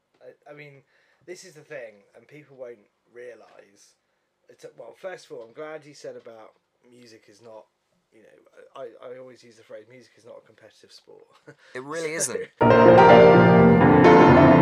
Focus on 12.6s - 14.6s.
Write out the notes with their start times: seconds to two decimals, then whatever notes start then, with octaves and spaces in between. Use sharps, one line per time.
12.61 A#1 A#4
12.70 C5
12.79 A#4
12.86 A#2 F3 A#3 C5
12.98 G4 A#4
13.09 A#1 D5 F5
13.33 A#2 F3 A#3
13.57 F1
13.81 F2 D3
14.04 F1 F4 A4
14.21 F4
14.29 F2 D3
14.37 E4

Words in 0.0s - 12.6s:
I, I mean, this is the thing, and people won't realise. It's, well, first of all, I'm glad you said about music is not. You know, I, I always use the phrase music is not a competitive sport. It really So- isn't.